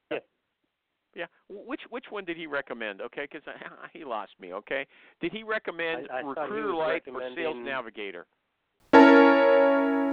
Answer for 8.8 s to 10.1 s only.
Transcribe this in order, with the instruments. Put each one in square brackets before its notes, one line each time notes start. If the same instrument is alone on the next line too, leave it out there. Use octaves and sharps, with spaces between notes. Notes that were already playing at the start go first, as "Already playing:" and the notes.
[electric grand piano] C#4 E4 A#4 C#5 A5